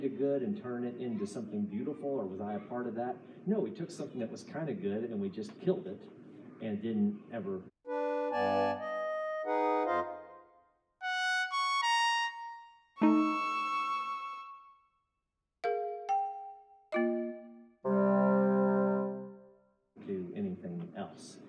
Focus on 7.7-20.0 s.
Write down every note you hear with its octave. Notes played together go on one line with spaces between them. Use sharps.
D4 B4
G2 B3 D5 G#5 A5
D#5
D#4 G#4 B4 F#5
F2 F4 C5 D#5 F5
F#5
C#6
A#5
A3 D#4 C#6 E6
G#4 A#4 F5
G5
A#3 F4 D#5
C3 G3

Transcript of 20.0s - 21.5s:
do anything else.